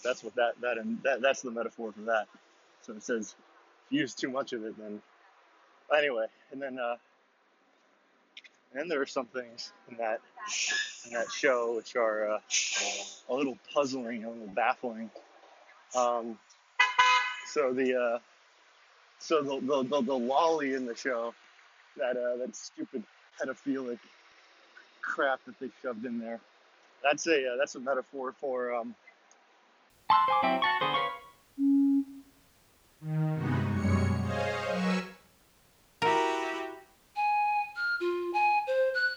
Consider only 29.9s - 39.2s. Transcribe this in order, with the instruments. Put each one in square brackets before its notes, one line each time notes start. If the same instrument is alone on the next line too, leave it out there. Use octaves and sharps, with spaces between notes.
[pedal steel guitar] A5 C6 E6 F#6
C5 G#5 D6
F#3 C4 E4 E5 G5
F#4 A5 C#6
D3 B3 G#4 C5
B4 C#5 F5 C#6
[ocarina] C#4
[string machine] D#3
G2 C3 G#3 B3 D#4 F#4
F#2 B2 G3 G#3 C#5 C#7
G#4 C5 C#5 D#5 F5
F#3 A#4 B4 G#5 C#6 E6
[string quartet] E4 F#4 G4 [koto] A#4
[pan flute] G#5
F6
F4
G#5
C5
F#6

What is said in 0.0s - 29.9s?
That's what that that and that that's the metaphor for that. So it says use too much of it, then anyway, and then uh, and there are some things in that in that show which are uh, a little puzzling, a little baffling. Um, so the uh, so the, the the, the loli in the show, that uh, that stupid pedophilic crap that they shoved in there that's a uh, that's a metaphor for um,